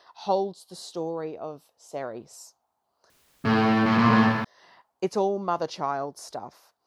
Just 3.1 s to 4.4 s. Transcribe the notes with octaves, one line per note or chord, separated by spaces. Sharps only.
A2
A2
A#2
A2